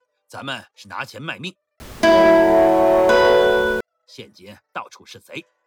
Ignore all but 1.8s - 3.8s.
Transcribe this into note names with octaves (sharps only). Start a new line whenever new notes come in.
F#3 A3 E4
B4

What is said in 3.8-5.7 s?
现今到处是贼，